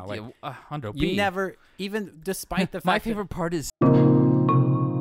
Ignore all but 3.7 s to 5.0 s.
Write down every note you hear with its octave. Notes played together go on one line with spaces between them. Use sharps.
A#2 C#3 F3 C4 D#4
C3